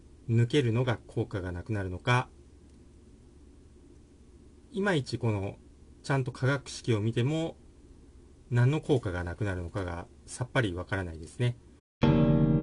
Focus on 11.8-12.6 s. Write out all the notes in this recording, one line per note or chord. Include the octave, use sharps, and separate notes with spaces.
F1 D3 D#3 G3 A#3 C#4